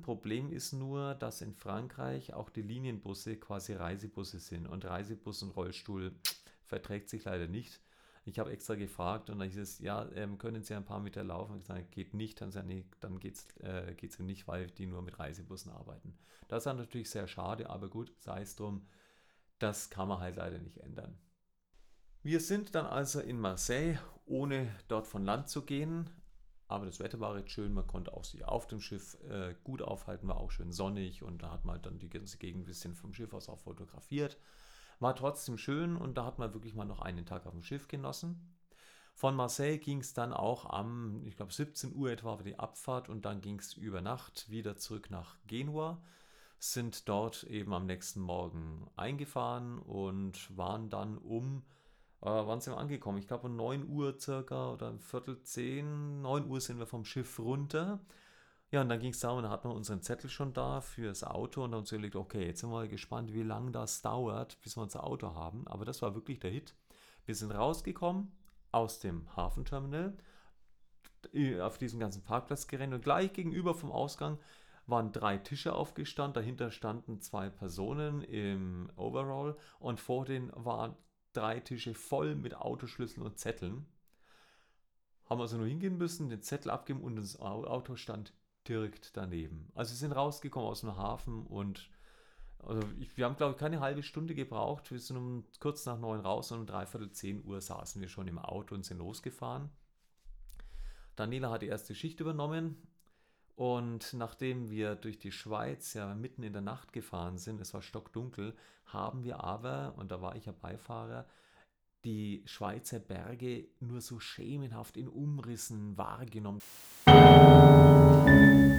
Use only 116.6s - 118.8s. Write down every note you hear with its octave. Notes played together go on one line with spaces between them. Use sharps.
F1 E2 D3 G#4 F#5 G7
C#2 C#4 A6